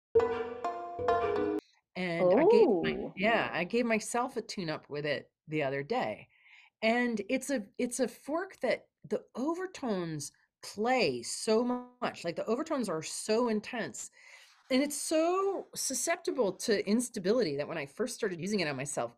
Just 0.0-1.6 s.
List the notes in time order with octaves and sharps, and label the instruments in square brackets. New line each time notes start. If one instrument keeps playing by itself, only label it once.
[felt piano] A#4
[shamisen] B3 [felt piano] B4
[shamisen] F4
[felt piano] B4
[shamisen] F4 [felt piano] A#4
[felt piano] G#4
[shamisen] B3 [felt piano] D#4